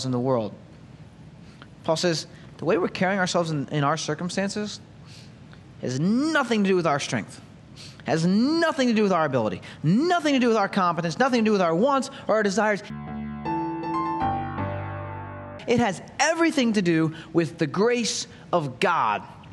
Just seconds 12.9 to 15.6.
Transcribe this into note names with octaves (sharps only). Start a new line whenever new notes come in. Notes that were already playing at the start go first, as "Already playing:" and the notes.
Already playing: D2
D2
E3 A5
E3 A5
C6
A5
G1 G5
G2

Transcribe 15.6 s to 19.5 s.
It has everything to do with the grace of God